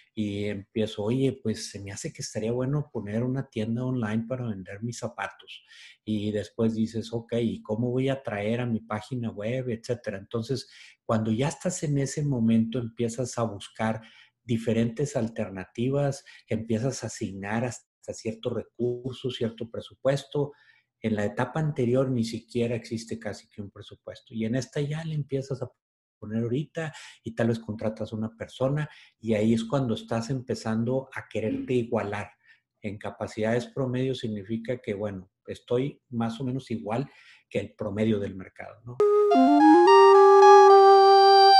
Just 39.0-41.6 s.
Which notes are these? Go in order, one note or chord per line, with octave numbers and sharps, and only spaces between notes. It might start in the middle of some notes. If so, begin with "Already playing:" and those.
Already playing: G#4
C4 F5
D4
D#4 G#5
F4
G4 A#5
G#5
G#5
G5